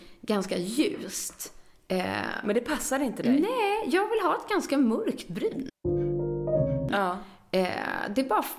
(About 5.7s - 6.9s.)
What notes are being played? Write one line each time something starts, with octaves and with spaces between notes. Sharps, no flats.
G1 G2 F3
A#4
D#5
C#2 C3 D#3 C#5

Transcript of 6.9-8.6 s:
Ja. Eh, det bara